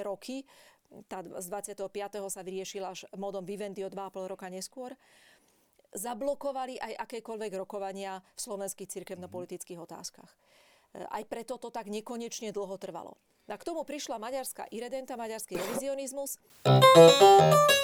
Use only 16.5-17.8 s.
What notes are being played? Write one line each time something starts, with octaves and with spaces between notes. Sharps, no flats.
C2
C5
E3
C#4
G3
D#2
D5
C#5